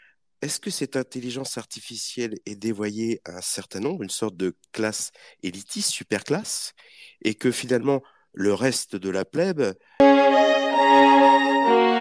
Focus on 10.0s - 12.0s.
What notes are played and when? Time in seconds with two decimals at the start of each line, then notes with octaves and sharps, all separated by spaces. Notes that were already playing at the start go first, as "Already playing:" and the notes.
Already playing: C#4 G#4 C#5
10.31 D#5
10.75 C#4 G#4 A#5
11.21 A#5
11.66 A#3 F#4